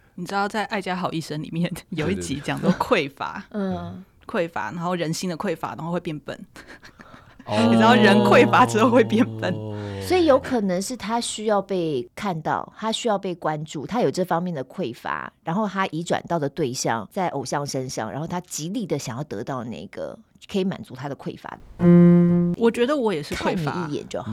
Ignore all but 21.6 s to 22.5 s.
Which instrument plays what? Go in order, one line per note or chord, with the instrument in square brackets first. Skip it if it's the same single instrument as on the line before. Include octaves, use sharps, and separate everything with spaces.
[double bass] F3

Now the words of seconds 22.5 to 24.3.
我觉得我也是匮乏，你一眼就好。